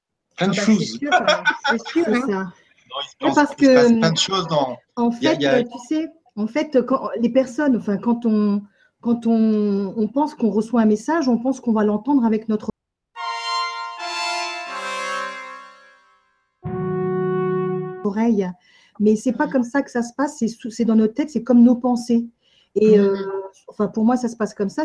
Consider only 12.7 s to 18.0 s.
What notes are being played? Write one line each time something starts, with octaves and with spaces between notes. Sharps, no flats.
A#4 F5 A#5 C6
E4 F4 F5 A5
G3 C4 C5 C#5
D#3 F#3 A3 F#4